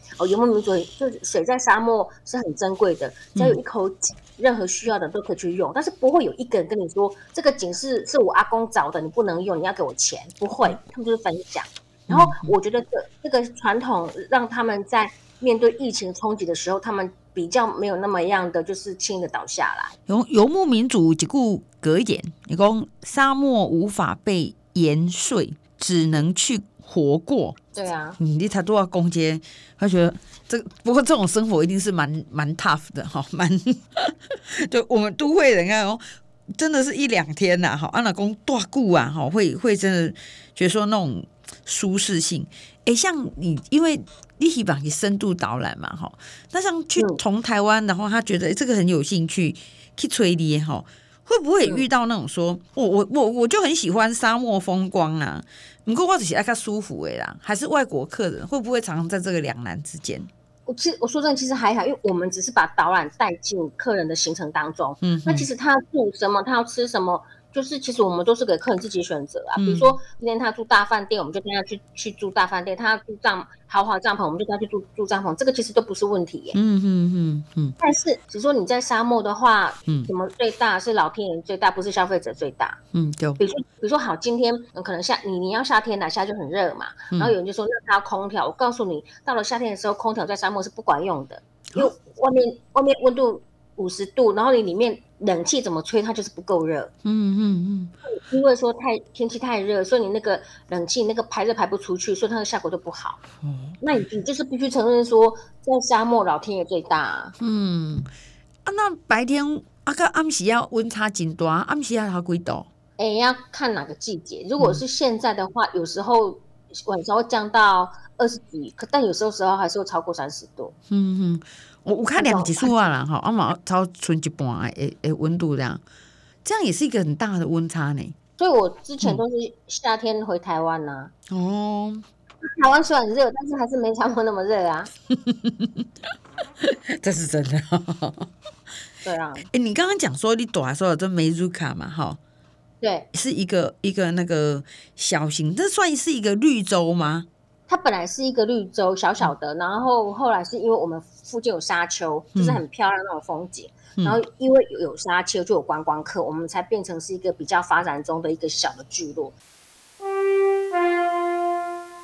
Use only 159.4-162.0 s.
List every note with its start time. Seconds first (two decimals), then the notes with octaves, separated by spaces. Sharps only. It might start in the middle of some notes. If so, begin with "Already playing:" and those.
160.02 G4
160.72 F4
161.07 F4